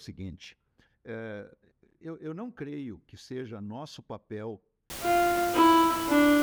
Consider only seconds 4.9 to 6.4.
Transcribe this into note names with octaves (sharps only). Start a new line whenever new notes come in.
F4
E4
D4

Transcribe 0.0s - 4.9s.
seguinte: é, eu, eu, não creio que seja nosso papel,